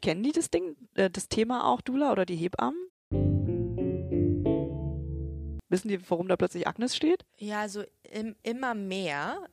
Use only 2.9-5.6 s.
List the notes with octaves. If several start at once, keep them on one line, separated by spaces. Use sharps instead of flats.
G1 F2 D3 G3 C4
A#1 A2 F3
F2 C#3 F#3
G1 F2 D3 F3
D2 C#3 E3 A3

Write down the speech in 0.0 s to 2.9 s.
Kennen die das Ding, äh, das Thema auch, Dula oder die Hebammen?